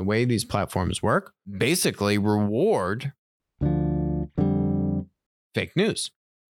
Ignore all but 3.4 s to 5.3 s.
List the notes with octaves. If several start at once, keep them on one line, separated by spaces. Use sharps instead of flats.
D2 D3 F3
F2 D3 G3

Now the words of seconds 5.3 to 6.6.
fake news.